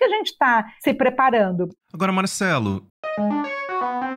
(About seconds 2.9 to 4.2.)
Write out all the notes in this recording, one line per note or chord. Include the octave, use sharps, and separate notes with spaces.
D#5
G#3
D4
C#5
F#4
B3
C4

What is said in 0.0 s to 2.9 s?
que a gente está se preparando. Agora, Marcelo,